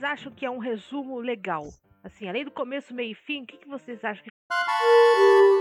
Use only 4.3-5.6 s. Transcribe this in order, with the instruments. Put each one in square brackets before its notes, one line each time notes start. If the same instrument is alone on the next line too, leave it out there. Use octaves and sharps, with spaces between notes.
[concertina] F5 C6 F#6
A5 B5 C#6
[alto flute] A#4
G4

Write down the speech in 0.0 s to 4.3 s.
acham que é um resumo legal? Assim, além do começo, meio e fim, o que, que vocês acham que